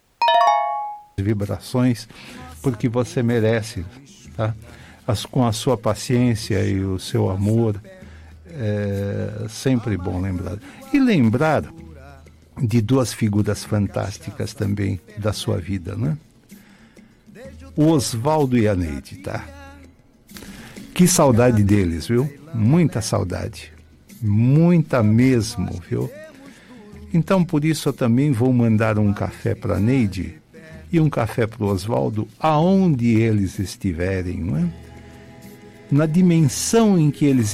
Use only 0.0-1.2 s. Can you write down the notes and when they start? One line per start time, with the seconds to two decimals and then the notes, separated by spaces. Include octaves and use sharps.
0.22 A#5
0.28 E5
0.34 F5
0.41 C#6
0.47 G#5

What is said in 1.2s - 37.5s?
vibrações, porque você merece, tá? As, com a sua paciência e o seu amor, é sempre bom lembrar. E lembrar de duas figuras fantásticas também da sua vida, né? O Oswaldo e a Neide, tá? Que saudade deles, viu? Muita saudade. Muita mesmo, viu? Então, por isso, eu também vou mandar um café para Neide e um café para o Oswaldo, aonde eles estiverem, não é? Na dimensão em que eles